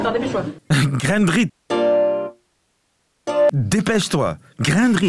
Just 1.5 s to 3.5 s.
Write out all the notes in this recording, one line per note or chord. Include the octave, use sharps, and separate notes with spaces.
C3 G3 A#3 D4 F4 D5
F3 D4 F4 D5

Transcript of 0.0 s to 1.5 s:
temps, dépêche-toi. Grandry,